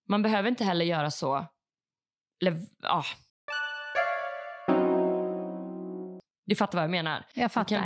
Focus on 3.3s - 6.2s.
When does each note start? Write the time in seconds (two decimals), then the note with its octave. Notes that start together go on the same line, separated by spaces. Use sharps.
3.48 D5 A5 F#6
3.95 C#5 D5 E5 F5
4.68 F#3 C4 C#4 D#4 E4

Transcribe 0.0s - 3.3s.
man behöver inte heller göra så. Eller ja,